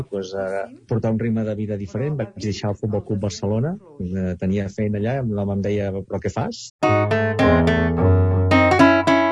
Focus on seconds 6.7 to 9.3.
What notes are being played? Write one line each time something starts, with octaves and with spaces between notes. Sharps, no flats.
G#2 D#4 F#4
A3
E2 G#3 C4
A3
F#2
C4 D#4
F#4
C#4 E4
C#4 E4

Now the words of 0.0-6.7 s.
pues, a portar un ritme de vida diferent. Vaig deixar el Futbol Club Barcelona, eh, tenia feina allà, l'home em deia, però què fas?